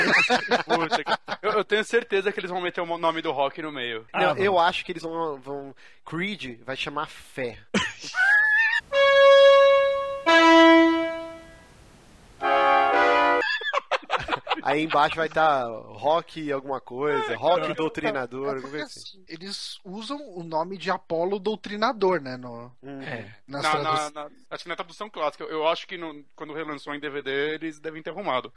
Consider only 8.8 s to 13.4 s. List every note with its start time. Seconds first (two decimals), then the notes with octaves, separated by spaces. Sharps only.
8.93 C#5
10.26 E4
12.42 C#4 F4 G#4 C#5 E5 G5
12.91 D4 F4 G#4 B4